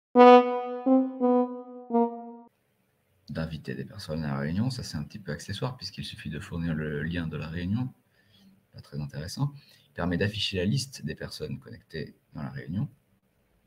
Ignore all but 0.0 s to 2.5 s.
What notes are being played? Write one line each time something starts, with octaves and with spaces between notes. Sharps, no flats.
B3
C4
B3
A#3